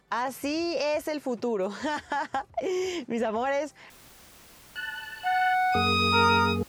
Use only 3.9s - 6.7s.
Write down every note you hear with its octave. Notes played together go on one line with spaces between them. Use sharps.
A5 F#6
F#5
F#2 A#3 G#4 D#6
A#4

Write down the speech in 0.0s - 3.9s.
Así es el futuro. Mis amores,